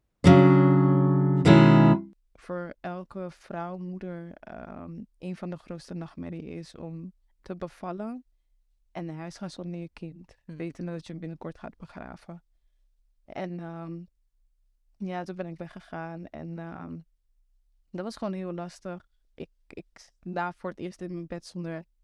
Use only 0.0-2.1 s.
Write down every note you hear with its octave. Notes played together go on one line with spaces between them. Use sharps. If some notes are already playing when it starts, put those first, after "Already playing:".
C#3 F#3 D4
B2 D#3 G#3 C#4 E4